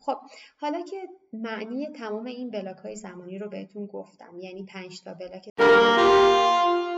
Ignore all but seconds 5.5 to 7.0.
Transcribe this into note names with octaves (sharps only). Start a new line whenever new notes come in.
D3 G3 A#3 A#4
F4 G4